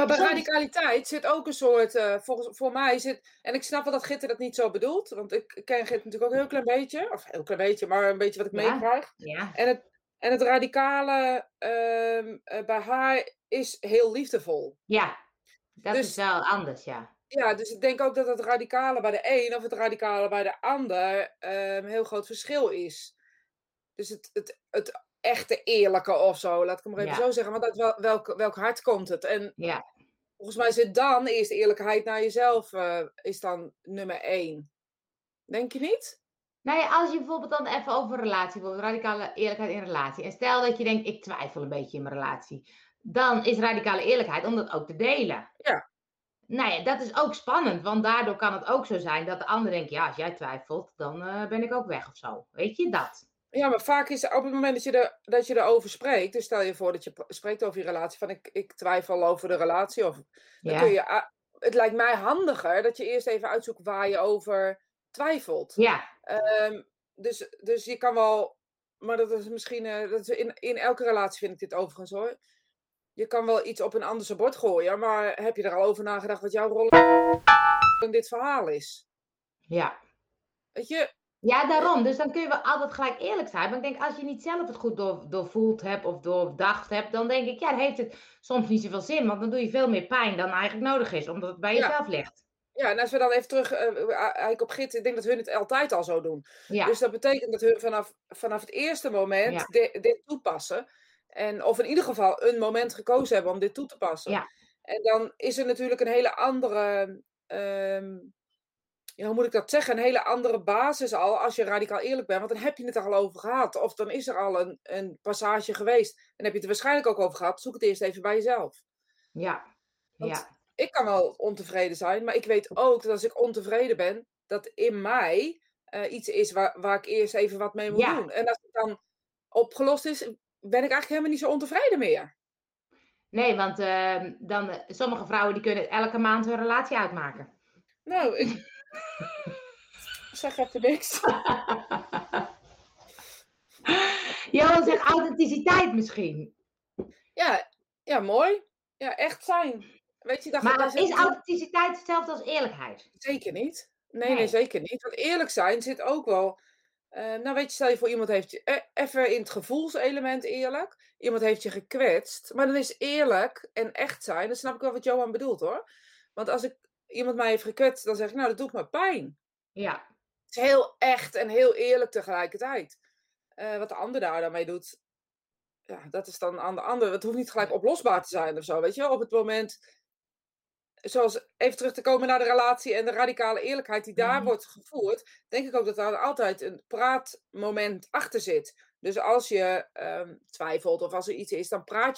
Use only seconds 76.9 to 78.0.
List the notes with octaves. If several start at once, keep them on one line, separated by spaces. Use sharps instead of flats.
E4 B4 F5 A#5
G#5 A5 D6 E6 F#6
E6